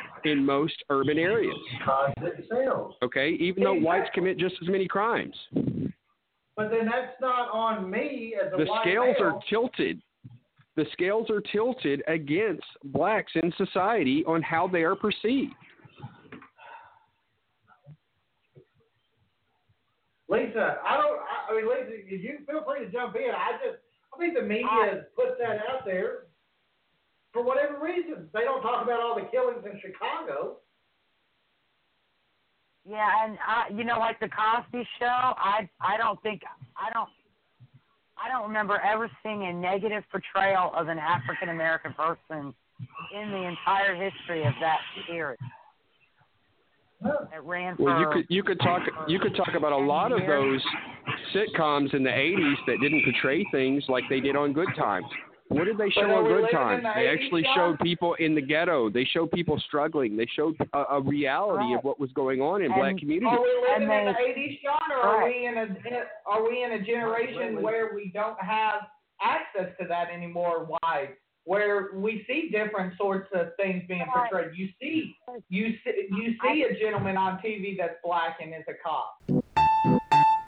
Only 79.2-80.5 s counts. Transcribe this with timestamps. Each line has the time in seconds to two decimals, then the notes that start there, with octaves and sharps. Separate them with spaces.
79.29 D3 F#3 B3
79.56 D2 A5
79.84 C3 E3 G3 B3
80.12 D3 A5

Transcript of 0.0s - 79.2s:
in most urban areas. Okay, even though whites commit just as many crimes. But then that's not on me as a black. The scales male. are tilted. The scales are tilted against blacks in society on how they are perceived. Lisa, I don't. I, I mean, Lisa, you feel free to jump in. I just, I think the media puts that out there for whatever reason. They don't talk about all the killings in Chicago. Yeah, and I, you know, like the Cosby Show, I, I don't think, I don't, I don't remember ever seeing a negative portrayal of an African American person in the entire history of that series. It ran for. Well, you could you could talk you could talk about a lot of those sitcoms in the '80s that didn't portray things like they did on Good Times. What did they show on Good Times? the They actually John? showed people in the ghetto. They showed people struggling. They showed a, a reality of what was going on in black communities. Are we living And in the '80s, Sean, or are Right. we in a are we in a generation where we don't have access to that anymore? Why? Where we see different sorts of things being portrayed. You see, you see, you see a gentleman on TV that's black and is a cop.